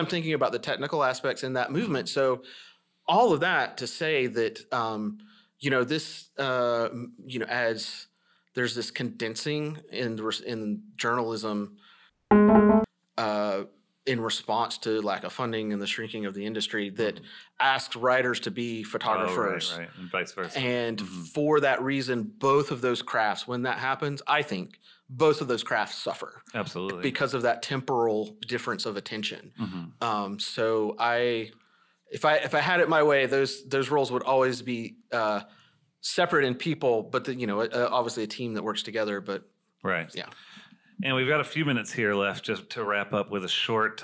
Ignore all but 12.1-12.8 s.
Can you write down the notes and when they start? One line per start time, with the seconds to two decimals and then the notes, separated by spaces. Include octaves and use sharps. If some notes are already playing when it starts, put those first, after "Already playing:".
12.31 G#3
12.48 A3
12.55 G#3
12.69 A3